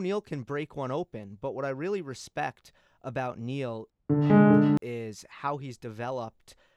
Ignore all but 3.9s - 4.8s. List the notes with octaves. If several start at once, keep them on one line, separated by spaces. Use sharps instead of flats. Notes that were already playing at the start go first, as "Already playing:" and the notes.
D3
G#3
D3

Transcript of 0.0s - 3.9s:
Neal can break one open. But what I really respect about Neal